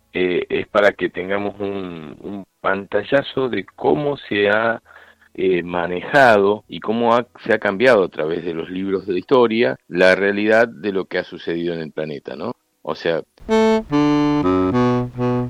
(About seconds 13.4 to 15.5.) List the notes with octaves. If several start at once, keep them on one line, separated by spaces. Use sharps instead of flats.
A3
D3
F#2
B2
B2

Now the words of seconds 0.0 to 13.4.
eh, es para que tengamos un, pantallazo de cómo se ha eh, manejado y cómo se ha cambiado a través de los libros de historia la realidad de lo que ha sucedido en el planeta, ¿no? O sea,